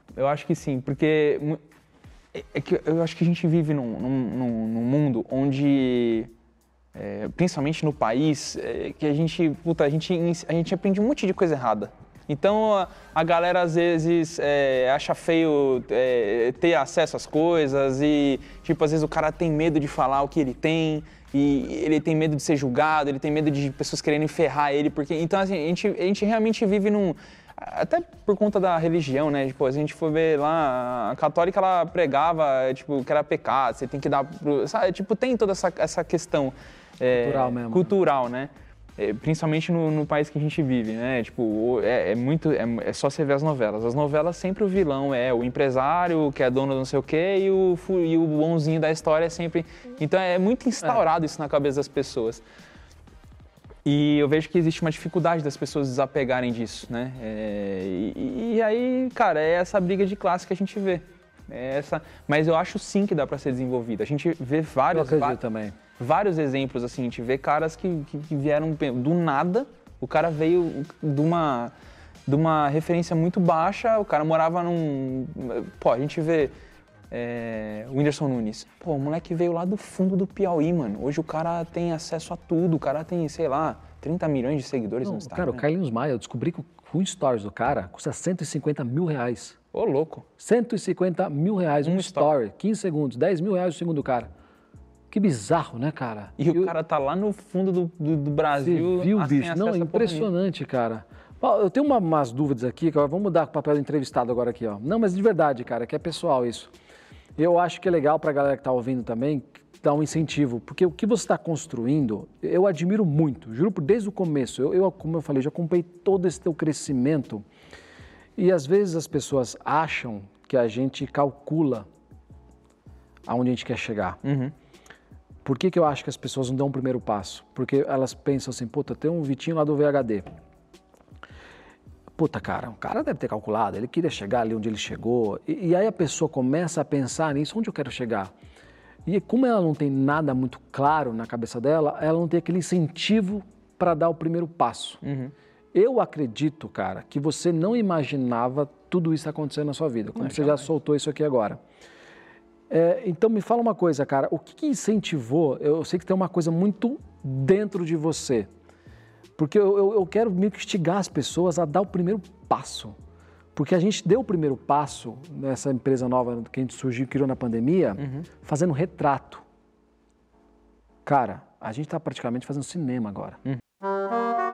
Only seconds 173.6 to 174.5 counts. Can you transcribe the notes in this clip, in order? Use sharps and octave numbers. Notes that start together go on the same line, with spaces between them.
G3
A#3
F#4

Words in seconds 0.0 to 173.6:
Eu acho que sim, porque é- é que eu acho que a gente vive num, num- num- mundo onde, é, principalmente no país, é, que a gente, puta, a gente, a gente aprende um monte de coisa errada. Então a, a galera às vezes é, acha feio é, ter acesso às coisas e, tipo, às vezes o cara tem medo de falar o que ele tem e ele tem medo de ser julgado, ele tem medo de pessoas quererem ferrar ele, porque então assim, a gente, a gente realmente vive num até por conta da religião, né? Tipo, a gente for ver lá, a católica ela pregava, tipo, que era pecado, você tem que dar. Pro, sabe? Tipo, tem toda essa, essa questão. é, Cultural mesmo. Cultural, né? É, principalmente no, no país que a gente vive, né? Tipo, é, é muito. É, é só você ver as novelas. As novelas sempre o vilão é o empresário, que é dono do não sei o quê, e o, e o bonzinho da história é sempre. Então é muito instaurado isso na cabeça das pessoas. E eu vejo que existe uma dificuldade das pessoas desapegarem disso, né? É, e, e aí, cara, é essa briga de classe que a gente vê. É essa, mas eu acho sim que dá pra ser desenvolvida. A gente vê vários, va- também. vários exemplos assim. A gente vê caras que, que, que vieram do nada. O cara veio de uma, de uma referência muito baixa. O cara morava num. Pô, a gente vê. É, o Whindersson Nunes. Pô, o moleque veio lá do fundo do Piauí, mano. Hoje o cara tem acesso a tudo. O cara tem, sei lá, 30 milhões de seguidores Não, no Instagram. cara, o Carlinhos Maia, eu descobri que o stories do cara custa 150 mil reais. Ô, louco. 150 mil reais, um, Um story. story, 15 segundos, 10 mil reais o segundo do cara. Que bizarro, né, cara? E o cara tá lá no fundo do, do, do Brasil. Você viu, bicho? acesso Não, porra impressionante, cara. Eu tenho uma- umas dúvidas aqui, vamos mudar o papel do entrevistado agora aqui, ó. Não, mas de verdade, cara, que é pessoal isso. Eu acho que é legal pra galera que tá ouvindo também dar um incentivo, porque o que você está construindo, eu admiro muito, juro desde o começo. Eu, eu, como eu falei, já acompanhei todo esse teu crescimento. E às vezes as pessoas acham que a gente calcula aonde a gente quer chegar. Por que, que eu acho que as pessoas não dão o primeiro passo? Porque elas pensam assim, puta, tem um Vitinho lá do VHD. Puta, cara, o cara deve ter calculado, ele queria chegar ali onde ele chegou. E, e aí a pessoa começa a pensar nisso, onde eu quero chegar? E como ela não tem nada muito claro na cabeça dela, ela não tem aquele incentivo para dar o primeiro passo. Eu acredito, cara, que você não imaginava tudo isso acontecendo na sua vida, como você já soltou isso aqui agora. É, então me fala uma coisa, cara, o que, que incentivou? Eu sei que tem uma coisa muito dentro de você, porque eu, eu, eu quero meio que instigar as pessoas a dar o primeiro passo. Porque a gente deu o primeiro passo nessa empresa nova que a gente surgiu, criou na pandemia, fazendo retrato. Cara, a gente está praticamente fazendo cinema agora,